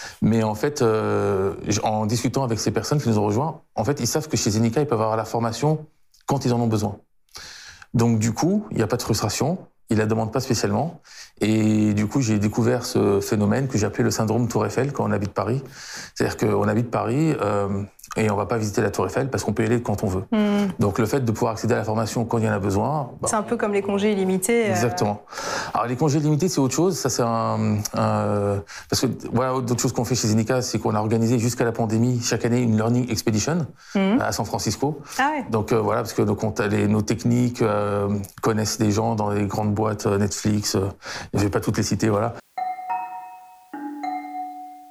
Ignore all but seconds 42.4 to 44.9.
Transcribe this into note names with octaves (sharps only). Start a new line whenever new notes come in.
F#5
A#5
D4
F#5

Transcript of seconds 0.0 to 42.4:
mais en fait, euh, en discutant avec ces personnes qui nous ont rejoints, en fait, ils savent que chez Zenica, ils peuvent avoir la formation quand ils en ont besoin. Donc du coup, il n'y a pas de frustration il la demande pas spécialement. Et du coup, j'ai découvert ce phénomène que appelé le syndrome Tour Eiffel quand on habite Paris. C'est-à-dire qu'on habite Paris, euh, et on va pas visiter la Tour Eiffel parce qu'on peut y aller quand on veut. Mmh. Donc le fait de pouvoir accéder à la formation quand il y en a besoin. Bah, c'est un peu comme les congés illimités. Exactement. Euh... Alors les congés illimités c'est autre chose. Ça c'est un, un, parce que voilà d'autres choses qu'on fait chez Zenica, c'est qu'on a organisé jusqu'à la pandémie chaque année une learning expedition mmh. à San Francisco. Ah ouais. Donc euh, voilà parce que nos, les, nos techniques euh, connaissent des gens dans les grandes boîtes Netflix. je vais pas toutes les citer voilà.